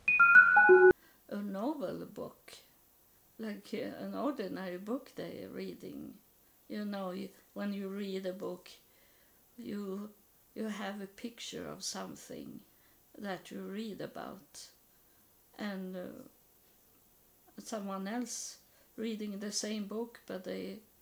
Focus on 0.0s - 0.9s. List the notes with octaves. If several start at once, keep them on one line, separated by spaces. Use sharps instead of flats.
D#7
F6
F#6
G#5
F#4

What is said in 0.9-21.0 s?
a novel book. Like uh, an ordinary book they are reading. You know you, when you read a book you you have a picture of something that you read about. And uh, someone else reading the same book but they